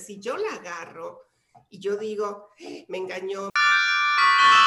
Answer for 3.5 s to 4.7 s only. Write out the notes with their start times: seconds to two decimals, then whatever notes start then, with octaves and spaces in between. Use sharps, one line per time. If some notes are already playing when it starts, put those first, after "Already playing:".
3.55 D6 F6 F#6 A6 D7
3.72 G6
3.88 D7
4.18 C#6 D#6 F6 B6 D7
4.38 C#6 F#6 A6 B6 G7
4.51 C#6 D#6 E6 E7 F#7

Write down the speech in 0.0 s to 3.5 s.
si yo la agarro y yo digo, me engañó,